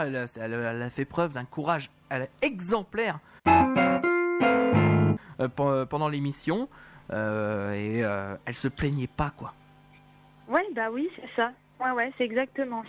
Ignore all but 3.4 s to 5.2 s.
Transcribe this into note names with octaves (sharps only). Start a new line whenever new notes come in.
F2 E4 G#5 A5
C4
F#3 C4 C#5 F5
F4
A3 C4 B4 E5 F5
G#2 D#3 A3 F4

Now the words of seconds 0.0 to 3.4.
elle, a fait preuve d'un courage exemplaire